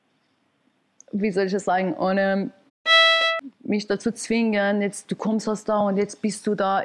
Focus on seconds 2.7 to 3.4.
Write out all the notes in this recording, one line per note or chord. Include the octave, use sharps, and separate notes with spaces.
E5